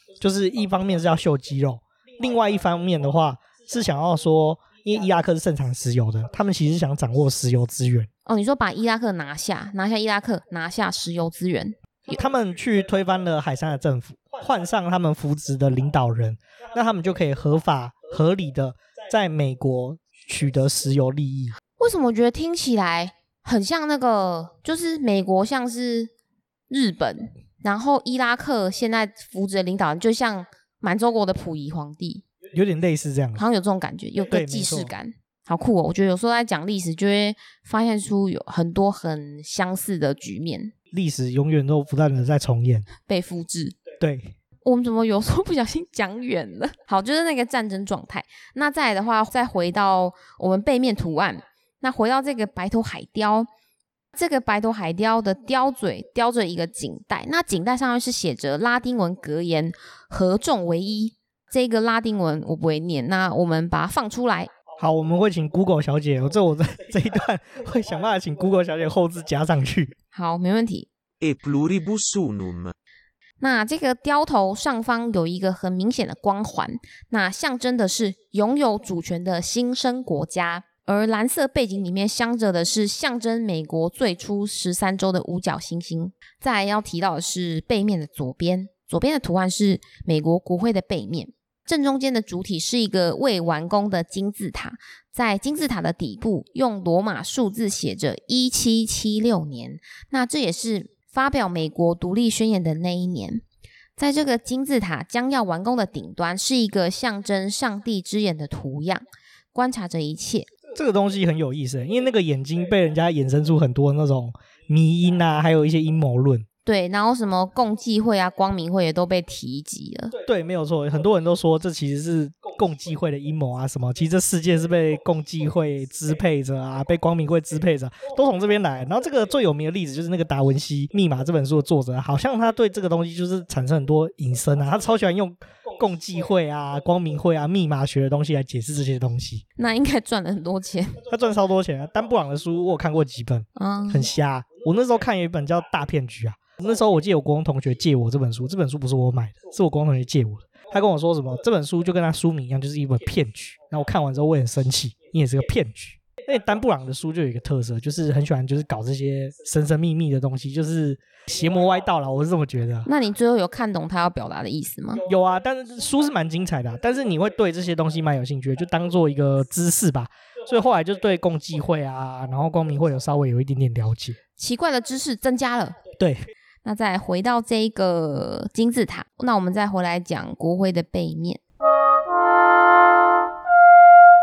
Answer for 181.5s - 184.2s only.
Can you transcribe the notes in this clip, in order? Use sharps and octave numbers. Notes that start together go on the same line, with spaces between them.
C#4 D#5
D#4 F4 A4
F5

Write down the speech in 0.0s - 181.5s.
就是一方面是要秀肌肉，另外一方面的话。是想要说，因为伊拉克是盛产石油的，他们其实想掌握石油资源。哦，你说把伊拉克拿下，拿下伊拉克，拿下石油资源。他们去推翻了海珊的政府，换上他们扶植的领导人，那他们就可以合法合理的在美国取得石油利益。为什么我觉得听起来很像那个，就是美国像是日本，然后伊拉克现在扶植的领导人就像满洲国的溥仪皇帝。有点类似这样，好像有这种感觉，有个既视感，好酷哦！我觉得有时候在讲历史，就会发现出有很多很相似的局面。历史永远都不断的在重演，被复制。对，我们怎么有时候不小心讲远了？好，就是那个战争状态。那再来的话，再回到我们背面图案，那回到这个白头海雕，这个白头海雕的雕嘴雕着一个颈带，那颈带上面是写着拉丁文格言“合众为一”。这个拉丁文我不会念，那我们把它放出来。好，我们会请 Google 小姐，我这我这这一段 会想办法请 Google 小姐后置加上去。好，没问题。E pluribus unum。那这个雕头上方有一个很明显的光环，那象征的是拥有主权的新生国家。而蓝色背景里面镶着的是象征美国最初十三州的五角星星。再来要提到的是背面的左边，左边的图案是美国国徽的背面。正中间的主体是一个未完工的金字塔，在金字塔的底部用罗马数字写着一七七六年，那这也是发表美国独立宣言的那一年。在这个金字塔将要完工的顶端，是一个象征上帝之眼的图样，观察着一切。这个东西很有意思，因为那个眼睛被人家衍生出很多那种迷因啊，还有一些阴谋论。对，然后什么共济会啊、光明会也都被提及了。对，没有错，很多人都说这其实是共济会的阴谋啊，什么？其实这世界是被共济会支配着啊，被光明会支配着，都从这边来。然后这个最有名的例子就是那个达文西《密码》这本书的作者，好像他对这个东西就是产生很多引申啊，他超喜欢用共济会啊、光明会啊、密码学的东西来解释这些东西。那应该赚了很多钱。他赚超多钱啊！丹布朗的书我有看过几本，嗯，很瞎。我那时候看有一本叫《大骗局》啊。那时候我记得我国中同学借我这本书，这本书不是我买的，是我国中同学借我的。他跟我说什么，这本书就跟他书名一样，就是一本骗局。然后我看完之后我也很生气，你也是个骗局。那丹布朗的书就有一个特色，就是很喜欢就是搞这些神神秘秘的东西，就是邪魔歪道了，我是这么觉得。那你最后有看懂他要表达的意思吗？有啊，但是书是蛮精彩的啊，但是你会对这些东西蛮有兴趣的，就当做一个知识吧。所以后来就对共济会啊，然后光明会有稍微有一点点了解。奇怪的知识增加了。对。那再回到这个金字塔，那我们再回来讲国徽的背面。